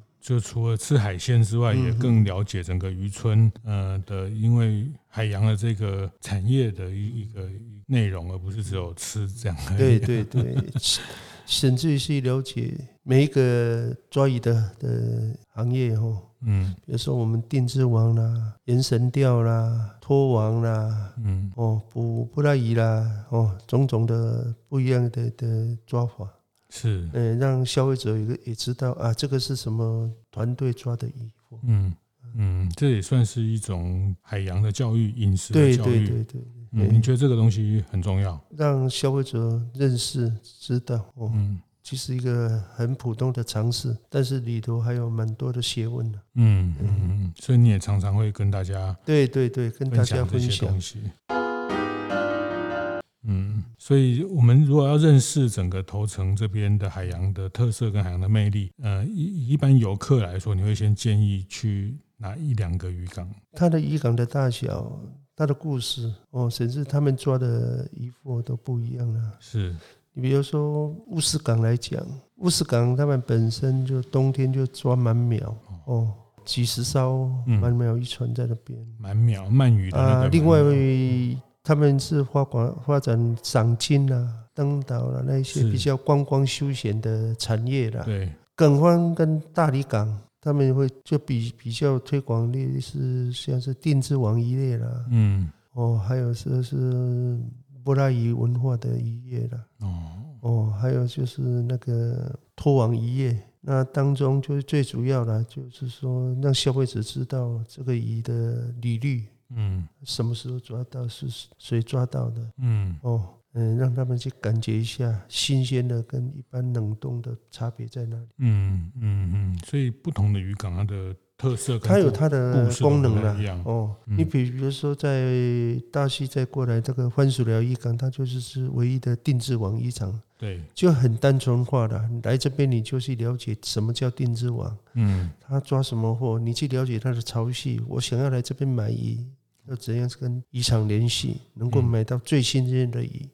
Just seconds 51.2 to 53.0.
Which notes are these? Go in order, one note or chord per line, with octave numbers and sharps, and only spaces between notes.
B3 F4 G#4
G#2 D#4 G4
G#2 D4 F4
D#4
F3 D#4
D4 F4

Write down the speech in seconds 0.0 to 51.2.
就除了吃海鲜之外，也更了解整个渔村呃的，因为海洋的这个产业的一一个内容，而不是只有吃这样。对对对，甚至于是了解每一个抓鱼的的行业哦。嗯，比如说我们定制网啦、盐神钓啦、拖网啦，嗯，哦，捕布拉鱼啦，哦，种种的不一样的的抓法，是，嗯，让消费者也也知道啊，这个是什么团队抓的鱼，嗯。嗯，这也算是一种海洋的教育、饮食的教育，对对对对，嗯，你觉得这个东西很重要，让消费者认识、知道，哦，嗯。其实一个很普通的常识，但是里头还有蛮多的学问的。嗯嗯嗯，所以你也常常会跟大家对对对，跟大家分享东西。